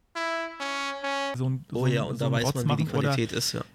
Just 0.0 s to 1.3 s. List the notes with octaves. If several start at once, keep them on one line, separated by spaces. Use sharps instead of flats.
E4
C#4
C#4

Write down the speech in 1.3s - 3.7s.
so ein so Oh ja, und so da weiß Rotz man, wie die machen oder Qualität ist, ja.